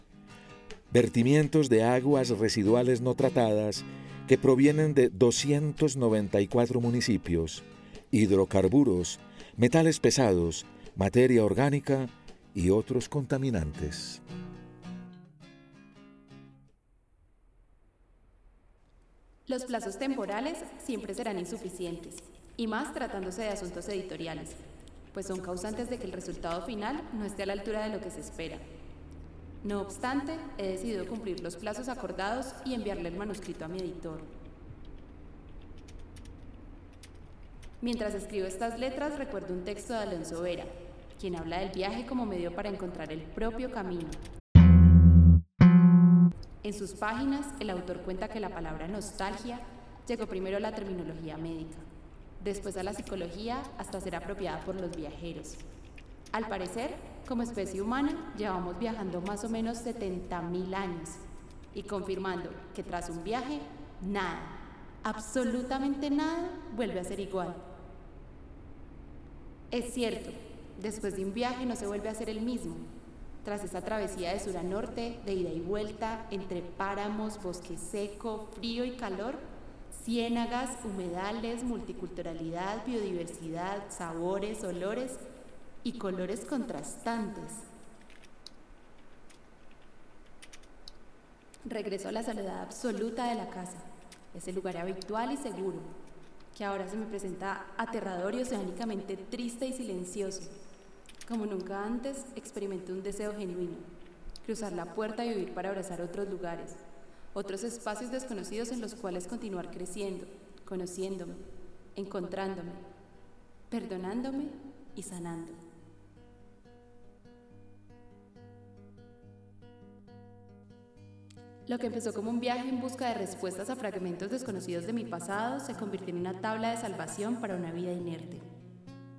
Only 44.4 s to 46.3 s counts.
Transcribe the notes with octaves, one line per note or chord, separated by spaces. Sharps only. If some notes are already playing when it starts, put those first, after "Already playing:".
E2 F3 F#3
F3 F#3